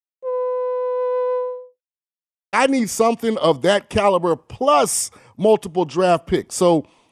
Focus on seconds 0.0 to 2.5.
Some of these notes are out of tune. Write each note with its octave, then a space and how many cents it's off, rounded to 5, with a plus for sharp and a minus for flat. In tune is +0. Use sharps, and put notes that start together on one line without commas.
B4 +25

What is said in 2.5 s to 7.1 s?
I need something of that caliber plus multiple draft picks. So